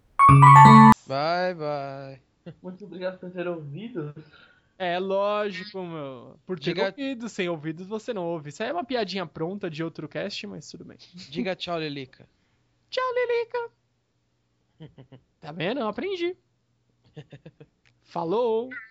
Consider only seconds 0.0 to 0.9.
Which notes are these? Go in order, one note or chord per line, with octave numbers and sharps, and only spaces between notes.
C#6
C#3 D6
B5
C#6
A5
A3 B5